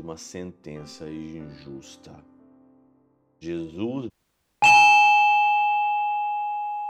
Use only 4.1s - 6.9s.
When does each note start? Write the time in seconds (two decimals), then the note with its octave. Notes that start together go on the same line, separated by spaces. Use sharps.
4.62 G#5 E7 G7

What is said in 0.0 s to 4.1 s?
uma sentença injusta. Jesus